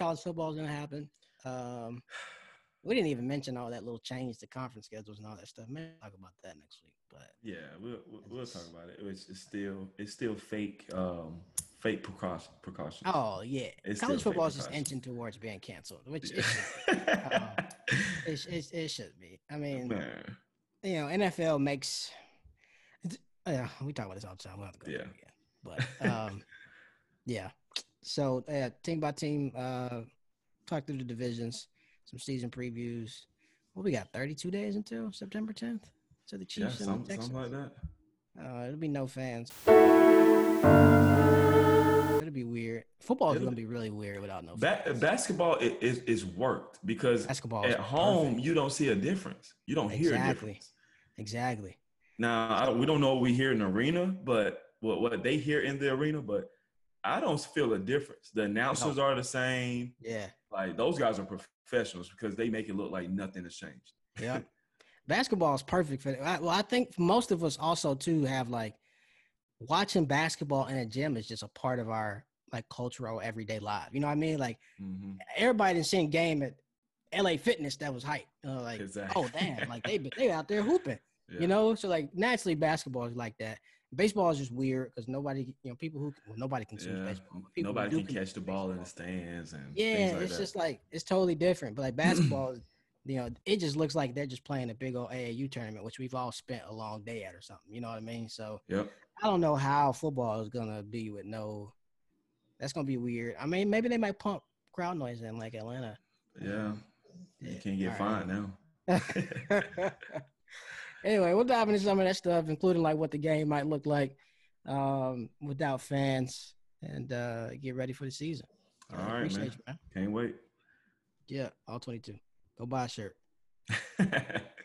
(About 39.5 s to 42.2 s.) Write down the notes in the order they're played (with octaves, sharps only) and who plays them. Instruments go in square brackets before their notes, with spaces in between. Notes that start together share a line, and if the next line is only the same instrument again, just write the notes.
[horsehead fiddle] A3 E4 [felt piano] F#4 A4 E5
[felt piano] G1 [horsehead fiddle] A#3 F5
[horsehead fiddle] D#4 A4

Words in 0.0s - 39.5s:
college football is going to happen. Um, We didn't even mention all that little change to conference schedules and all that stuff. Maybe talk about that next week. But yeah, we'll we'll, we'll talk about it. It's, it's, still it's still fake um fake precaution precautions. Oh yeah, it's college football is just inching towards being canceled, which yeah. it, should um, it, it, it, should be. I mean, Man. you know, NFL makes. Yeah, we talk about this all the time. We'll have to go yeah. again. But um, yeah. So uh, team by team, uh, talk through the divisions, some season previews. What we got? Thirty-two days until September tenth to the Chiefs yeah, and the Texans. Something like that. Uh, it'll be no fans.